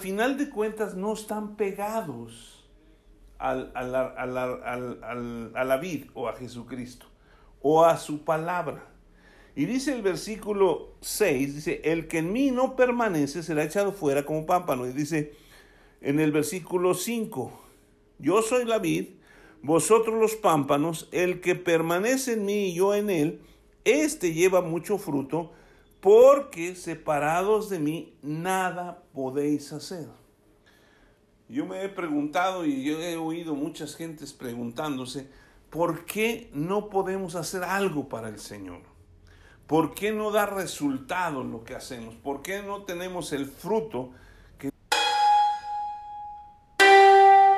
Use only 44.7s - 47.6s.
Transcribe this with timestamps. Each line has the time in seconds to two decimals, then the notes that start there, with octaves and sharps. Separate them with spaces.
44.92 G#5
46.80 G4